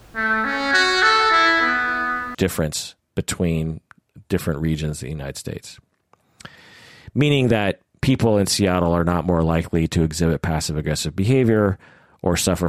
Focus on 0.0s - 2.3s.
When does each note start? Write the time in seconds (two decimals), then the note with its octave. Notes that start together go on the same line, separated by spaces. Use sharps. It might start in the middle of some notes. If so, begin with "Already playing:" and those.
0.16 A3
0.44 C#4
0.73 F#4
1.03 A4
1.31 E4
1.61 B3